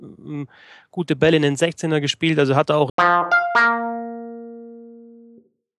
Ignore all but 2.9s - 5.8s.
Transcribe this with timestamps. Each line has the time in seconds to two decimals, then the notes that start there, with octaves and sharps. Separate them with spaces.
2.98 F3
3.32 F5
3.55 A#3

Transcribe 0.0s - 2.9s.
ähm, gute Bälle in den 16er gespielt. Also hat er auch